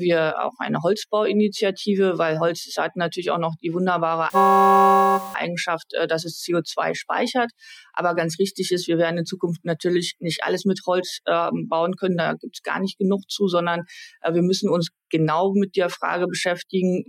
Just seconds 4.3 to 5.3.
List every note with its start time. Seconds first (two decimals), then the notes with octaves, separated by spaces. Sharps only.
4.34 G3 C#5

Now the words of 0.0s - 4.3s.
wir auch eine Holzbauinitiative, weil Holz hat natürlich auch noch die wunderbare